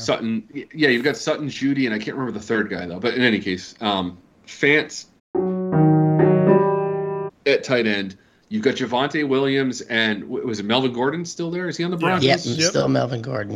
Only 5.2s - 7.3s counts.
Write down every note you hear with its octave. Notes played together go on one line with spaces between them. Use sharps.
F#3
D#3
F#3
G3